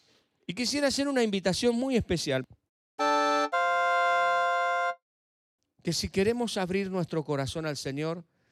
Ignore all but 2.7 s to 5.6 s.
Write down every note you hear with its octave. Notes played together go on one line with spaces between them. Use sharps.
D4 A4 G5 A5
C5 F5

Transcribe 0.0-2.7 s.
Y quisiera hacer una invitación muy especial,